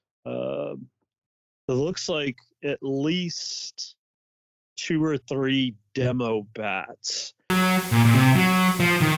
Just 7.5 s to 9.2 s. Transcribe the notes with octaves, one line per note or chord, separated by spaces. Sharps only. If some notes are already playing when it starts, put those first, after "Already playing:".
Already playing: F#3
A#2
A#2
C3
F#3
F3
D#3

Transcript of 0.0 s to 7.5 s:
uh, it looks like at least two or three demo bats.